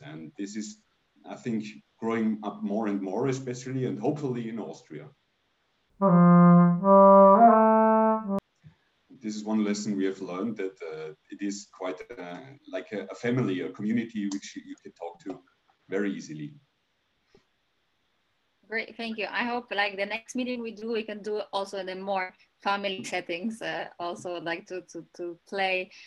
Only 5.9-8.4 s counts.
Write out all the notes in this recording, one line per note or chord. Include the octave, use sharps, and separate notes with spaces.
G3
F3
G3
A#3
A3
G3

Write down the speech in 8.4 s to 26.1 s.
This is one lesson we have learned that uh, it is quite uh, like a, a family, a community which you can talk to very easily. Great, thank you. I hope like the next meeting we do, we can do also a more family settings. Uh, also like to, to to play